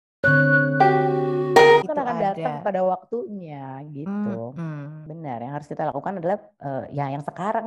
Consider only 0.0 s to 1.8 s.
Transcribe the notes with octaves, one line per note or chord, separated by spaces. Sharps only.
D3 C4 C#5 F#6
F#4 G4
G#4 A#4 G5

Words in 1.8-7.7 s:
itu akan datang ada? pada waktunya gitu. Mm-mm. Benar, yang harus kita lakukan adalah eh, ya yang sekarang